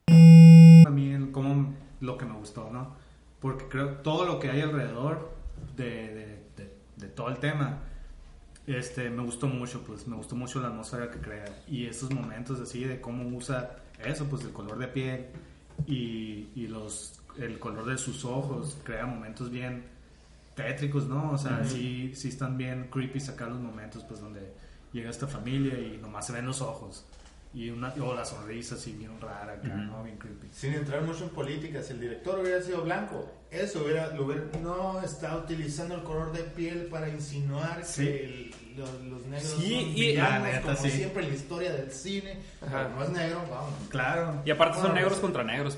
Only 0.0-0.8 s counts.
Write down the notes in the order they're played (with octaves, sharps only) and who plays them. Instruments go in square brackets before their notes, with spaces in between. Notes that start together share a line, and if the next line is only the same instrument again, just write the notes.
[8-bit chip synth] E3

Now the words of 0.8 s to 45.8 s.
a mí en cómo lo que me gustó, ¿no? Porque creo todo lo que hay alrededor de, de- de- de todo el tema, este, me gustó mucho, pues me gustó mucho la atmósfera que crea y esos momentos así de cómo usa eso, pues el color de piel y, y los, el color de sus ojos, crea momentos bien tétricos, ¿no? O sea, sí, sí están bien creepy sacar los momentos, pues, donde llega esta familia y nomás se ven los ojos. Y una, o la sonrisa así bien rara acá, ¿no? Bien creepy. Sin entrar mucho en política, si el director hubiera sido blanco, eso hubiera, lo hubiera no está utilizando el color de piel para insinuar Sí. que el- los, los negros Sí, son y- villanos, la neta, como sí. siempre en la historia del cine. Ajá. No es negro, vamos. Claro. Y aparte son Bueno, negros pues- contra negros,